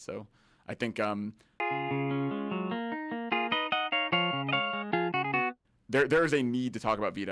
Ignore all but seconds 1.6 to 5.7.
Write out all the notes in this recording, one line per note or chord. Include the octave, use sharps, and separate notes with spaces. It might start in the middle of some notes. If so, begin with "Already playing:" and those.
Already playing: F4 G#4
C#3
C#3
C#4
G#3
F#3
A#3
D#4
A#3
A#3 F4 G#4
D#4 B4 D#5
D#4 D#5 F#5
D#4 C#5 F5
F3 C#5 F5
C#3
D#5
G#3 C#5 F5
G#3
F3 F4 G#4
C#3 F#4
G#4
B3 F#4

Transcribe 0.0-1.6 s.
So I think um,